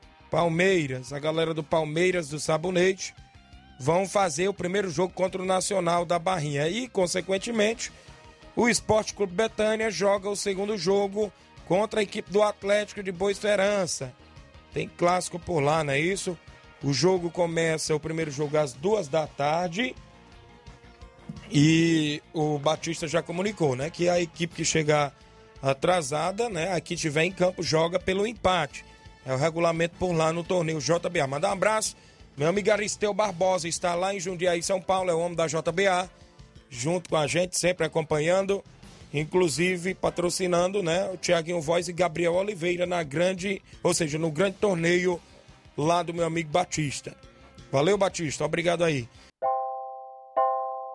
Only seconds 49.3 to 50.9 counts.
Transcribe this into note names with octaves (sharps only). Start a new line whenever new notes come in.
C5 E5 G5 C6
C5 E5 G5 C6